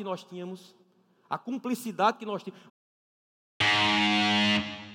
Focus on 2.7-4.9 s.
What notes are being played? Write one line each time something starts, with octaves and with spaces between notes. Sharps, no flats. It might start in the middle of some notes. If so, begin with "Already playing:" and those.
G#2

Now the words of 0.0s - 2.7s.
nós tínhamos, a cumplicidade que nós tínhamos,